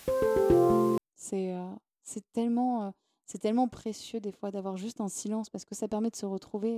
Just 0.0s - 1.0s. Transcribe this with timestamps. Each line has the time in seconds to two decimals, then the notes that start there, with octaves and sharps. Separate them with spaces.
0.08 C5
0.22 A4
0.36 G4
0.50 C3 F4
0.70 A3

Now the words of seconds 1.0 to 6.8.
C'est euh, tellement, euh, tellement précieux des fois d'avoir juste un silence parce que ça permet de se retrouver